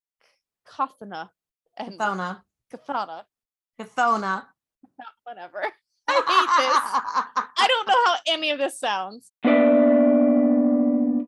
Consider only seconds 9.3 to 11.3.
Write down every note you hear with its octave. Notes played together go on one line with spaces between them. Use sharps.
A#3 B3 D4 B4 D5 E5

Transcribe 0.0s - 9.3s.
Kathana and Cathona. Kathana. Cathona. Whatever. I hate this. I don't know how any of this sounds.